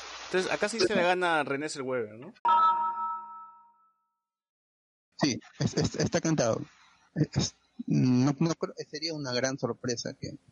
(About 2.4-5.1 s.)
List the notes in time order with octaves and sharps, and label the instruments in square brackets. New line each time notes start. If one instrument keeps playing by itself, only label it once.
[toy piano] A#5 E6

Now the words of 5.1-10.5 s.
sí, es- es- está cantado. Es- no, no creo- sería una gran sorpresa que,